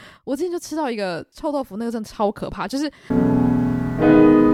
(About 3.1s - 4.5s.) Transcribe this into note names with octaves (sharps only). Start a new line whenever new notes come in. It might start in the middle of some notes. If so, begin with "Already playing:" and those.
Already playing: E2 B2 F#3 A3 C#4
D#3 G#3 B3 D#4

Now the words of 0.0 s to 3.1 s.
我之前就吃到一个臭豆腐，那个真的超可怕，就是